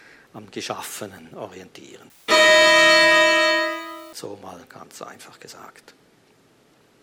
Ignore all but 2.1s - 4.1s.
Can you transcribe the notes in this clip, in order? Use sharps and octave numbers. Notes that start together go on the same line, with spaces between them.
E4 D#5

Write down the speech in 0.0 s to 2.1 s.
am Geschaffenen orientieren.